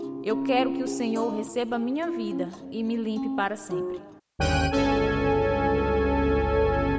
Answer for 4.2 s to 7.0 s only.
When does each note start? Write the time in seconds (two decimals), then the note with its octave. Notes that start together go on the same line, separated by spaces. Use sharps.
4.39 G1 D#2 C#4 G5 F#6 D#7
4.71 G1 C#2 C#4 A4 G#5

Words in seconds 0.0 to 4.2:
Eu quero que o Senhor receba minha vida e me limpe para sempre.